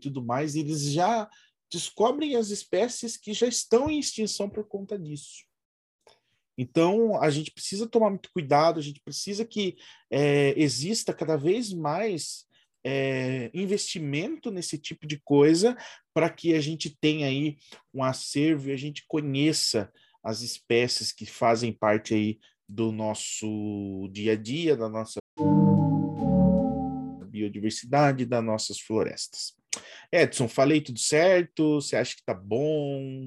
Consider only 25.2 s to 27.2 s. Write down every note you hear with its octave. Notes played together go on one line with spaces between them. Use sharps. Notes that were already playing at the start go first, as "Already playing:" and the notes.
G#2 D#3 G3 D4
C#4
D2 D3 F#3 C4
C4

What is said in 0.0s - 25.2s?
tudo mais, eles já descobrem as espécies que já estão em extinção por conta disso. Então, a gente precisa tomar muito cuidado, a gente precisa que é, exista cada vez mais é, investimento nesse tipo de coisa para que a gente tenha aí um acervo e a gente conheça as espécies que fazem parte aí do nosso dia a dia, da nossa